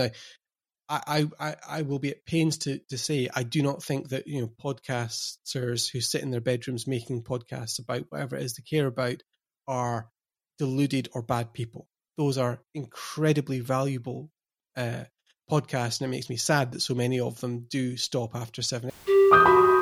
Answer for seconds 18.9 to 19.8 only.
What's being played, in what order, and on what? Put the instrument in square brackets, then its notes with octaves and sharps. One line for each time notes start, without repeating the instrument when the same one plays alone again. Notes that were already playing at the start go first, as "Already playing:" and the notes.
[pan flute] G4
[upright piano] D6 D#6 G6
[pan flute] F#4 [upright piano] B5